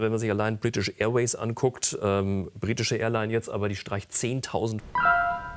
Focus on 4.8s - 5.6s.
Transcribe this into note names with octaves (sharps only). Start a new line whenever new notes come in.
F5 B5 E6 F6 G6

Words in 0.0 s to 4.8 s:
Wenn man sich allein British Airways anguckt, ähm, britische Airline jetzt, aber die streicht 10.000